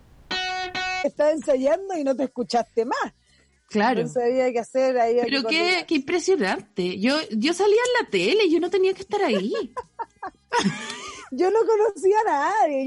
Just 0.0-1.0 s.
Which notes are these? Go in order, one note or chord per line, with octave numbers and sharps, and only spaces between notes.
F#4
F#4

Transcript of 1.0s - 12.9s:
estaba ensayando y no te escuchaste más. Claro. Entonces había que hacer ahí. Pero qué, qué impresionante. Yo, yo salía en la tele, yo no tenía que estar ahí. Yo no conocía a nadie,